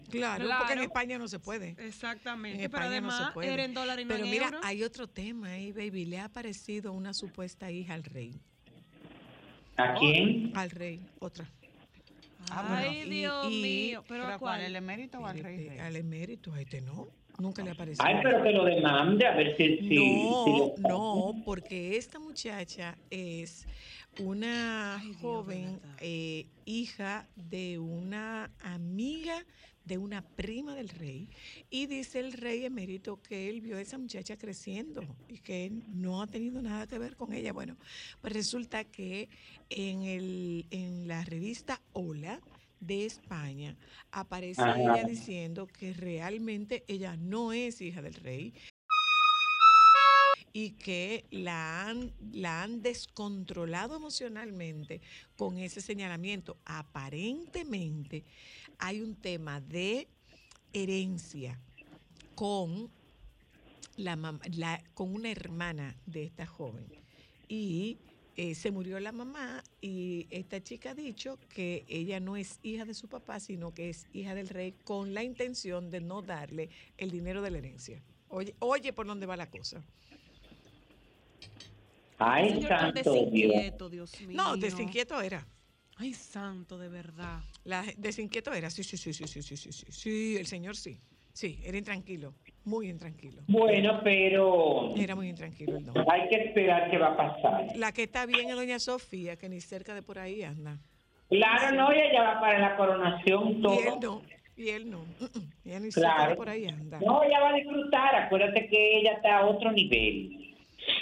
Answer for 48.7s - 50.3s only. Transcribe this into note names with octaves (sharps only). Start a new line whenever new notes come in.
D#6
D#6
E6
C#5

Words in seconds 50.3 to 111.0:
y que la han, la han descontrolado emocionalmente con ese señalamiento. Aparentemente hay un tema de herencia con la, con una hermana de esta joven. Y eh, se murió la mamá y esta chica ha dicho que ella no es hija de su papá, sino que es hija del rey con la intención de no darle el dinero de la herencia. Oye, oye por dónde va la cosa. Ay, Señor tan santo Dios. desinquieto, Dios mío. No, desinquieto era. Ay, santo, de verdad. La, desinquieto era, sí, sí, sí, sí, sí, sí, sí, sí, sí, el señor sí. Sí, era intranquilo, muy intranquilo. Bueno, pero Era muy intranquilo el don. hay que esperar qué va a pasar. La que está bien es doña Sofía, que ni cerca de por ahí anda. Claro, no, ella ya va para la coronación Y él todo. no, y él no. Mm, mm, Ella ni cerca de Claro. por ahí anda. No, ella va a disfrutar. Acuérdate que ella está a otro nivel.